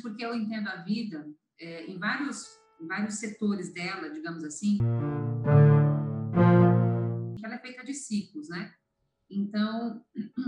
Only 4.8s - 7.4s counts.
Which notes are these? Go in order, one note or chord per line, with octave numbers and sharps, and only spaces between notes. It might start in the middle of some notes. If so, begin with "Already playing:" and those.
Already playing: A#2
D3
A2 D3
A#2 F3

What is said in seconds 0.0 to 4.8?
porque eu entendo a vida é, em, vários, vários setores dela, digamos assim,